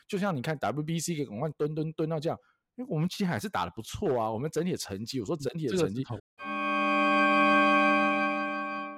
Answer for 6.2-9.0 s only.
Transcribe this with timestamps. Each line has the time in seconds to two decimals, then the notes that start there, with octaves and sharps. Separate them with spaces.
6.44 G#3 D4 G5 C#6 D#6 G6